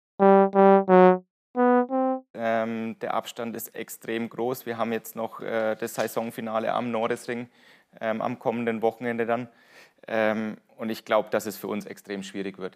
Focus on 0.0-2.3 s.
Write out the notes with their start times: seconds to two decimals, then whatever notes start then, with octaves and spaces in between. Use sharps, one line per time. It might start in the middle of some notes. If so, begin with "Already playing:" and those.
0.20 G3
0.55 G3
0.89 F#3
1.57 B3
1.91 C4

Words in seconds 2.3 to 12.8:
Ähm, der Abstand ist extrem groß. Wir haben jetzt noch äh, das Saisonfinale am Nordesring ähm, am kommenden Wochenende dann. Ähm, und ich glaube, dass es für uns extrem schwierig wird.